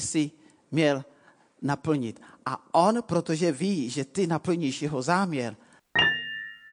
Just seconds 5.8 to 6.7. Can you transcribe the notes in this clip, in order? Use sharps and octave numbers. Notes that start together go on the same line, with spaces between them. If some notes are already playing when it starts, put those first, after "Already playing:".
A6 A#6 F7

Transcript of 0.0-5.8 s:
si měl naplnit. A on, protože ví, že ty naplníš jeho záměr,